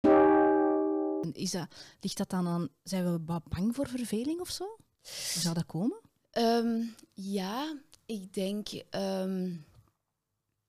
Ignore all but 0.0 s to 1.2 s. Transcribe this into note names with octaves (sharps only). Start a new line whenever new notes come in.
C#4 D#4 G4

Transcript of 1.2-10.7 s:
En is dat, ligt dat dan aan, zijn we bang voor verveling of zo? Hoe zou dat komen? Ehm, ja, ik denk. Um,